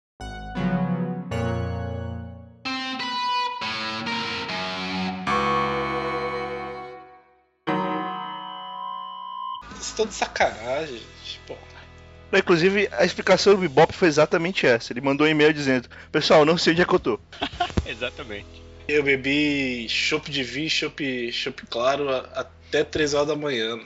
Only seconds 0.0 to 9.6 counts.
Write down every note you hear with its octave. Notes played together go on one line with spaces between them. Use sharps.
G#1 F#5
C#3 F3 F#3 B3
F2 A#2 C#5 F#6
C4
B4 B5
A2
C4 A#4
F#2
C#2 E4 F#4 B4 C#6 D6
D#3 F#3 B5 C6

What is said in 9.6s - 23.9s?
vocês estão de sacanagem, gente. Porra. Inclusive, a explicação do Bebop foi exatamente essa. Ele mandou um e-mail dizendo: Pessoal, não sei onde é que eu tô. Exatamente. Eu bebi chopp de vinho, chopp, chopp claro a- até 3 horas da manhã.